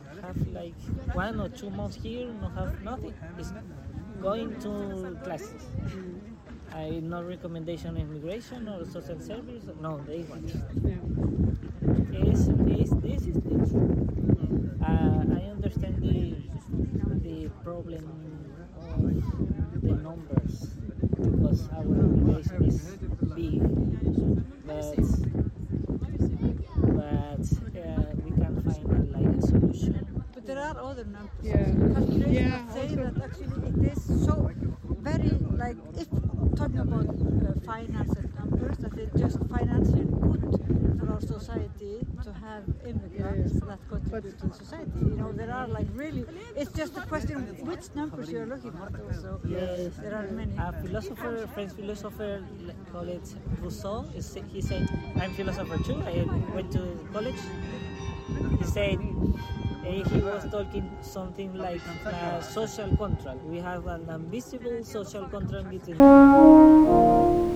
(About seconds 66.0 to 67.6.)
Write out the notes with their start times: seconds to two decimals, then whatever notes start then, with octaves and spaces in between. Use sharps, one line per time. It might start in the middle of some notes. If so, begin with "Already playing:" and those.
Already playing: C#4
66.36 D#4
66.87 C#3 F3 A#3 F4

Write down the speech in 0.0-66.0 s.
have like one or two months here no have nothing is going to classes mm. I no recommendation immigration or social service no they want Yeah. is, is this is the uh, I understand the the problem of the numbers because our population is big, but but uh, we can find uh, like a solution. But there are other numbers. Yeah. Calculations Yeah, that say also- that actually it is so very like if talking about uh, finance and numbers that it's just financially good for our society to have immigrants Yeah, that contribute to the society. You know, there are like really it's just a question of which numbers you're looking at also. Yes. There are many. A philosopher, French philosopher, call it Rousseau. He said, "I'm philosopher too. I went to college." He said eh, he was talking something like a social contract. We have an invisible social contract between